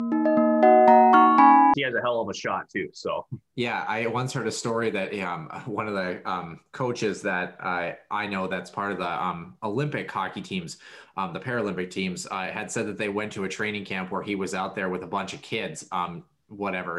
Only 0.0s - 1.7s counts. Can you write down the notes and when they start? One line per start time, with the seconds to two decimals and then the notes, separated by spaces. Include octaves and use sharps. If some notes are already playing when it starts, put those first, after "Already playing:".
Already playing: A#3
0.12 D#4
0.25 D#5
0.37 A#3
0.63 F#4 D#5 F#5
0.88 A#3 F#5 A#5
1.13 D#4 C#6 F6
1.38 C#4 G#5 B5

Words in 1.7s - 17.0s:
He has a hell of a shot too. So yeah, I once heard a story that um, one of the um, coaches that uh, I know that's part of the um, Olympic hockey teams, um, the Paralympic teams, uh, had said that they went to a training camp where he was out there with a bunch of kids um, whatever.